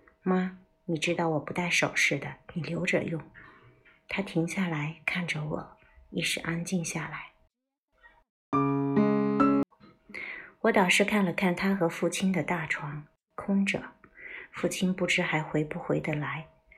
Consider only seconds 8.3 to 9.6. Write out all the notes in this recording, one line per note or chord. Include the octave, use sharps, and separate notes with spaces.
C#3 D6
G#3
C#4 E6